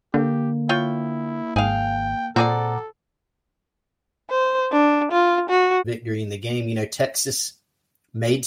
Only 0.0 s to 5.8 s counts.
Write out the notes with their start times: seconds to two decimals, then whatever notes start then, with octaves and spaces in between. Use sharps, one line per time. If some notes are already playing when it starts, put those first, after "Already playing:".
0.14 D3 A#3 G4
0.69 E4 F4 C#5 G5
1.56 G#1 G#4 F5 G5
2.36 A#2 C4 G#4 A4 D5 F#5 A#5 D6
4.30 C5
4.72 D4
5.12 F4
5.49 F#4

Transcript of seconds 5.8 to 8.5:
victory in the game. You know, Texas made